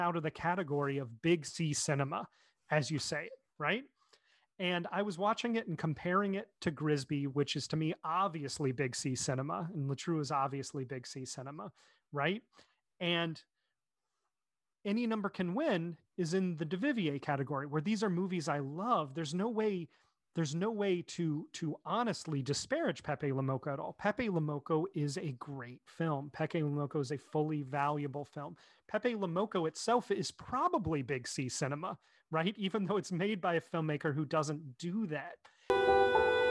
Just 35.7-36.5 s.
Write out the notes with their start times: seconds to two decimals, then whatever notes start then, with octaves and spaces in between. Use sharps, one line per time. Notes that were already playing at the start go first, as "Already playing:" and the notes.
Already playing: F#4 G4 B4
35.87 G4
36.15 A4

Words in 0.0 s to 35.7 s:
out of the category of big C cinema, as you say, right? And I was watching it and comparing it to Grisbi, which is to me obviously Big C cinema, and Le Trou is obviously Big C cinema, right? And any number can win is in the Duvivier category, where these are movies I love. There's no way there's no way to to honestly disparage Pepe Le Moko at all. Pepe Le Moko is a great film. Pepe Le Moko is a fully valuable film. Pepe Le Moko itself is probably big C cinema, right? Even though it's made by a filmmaker who doesn't do that.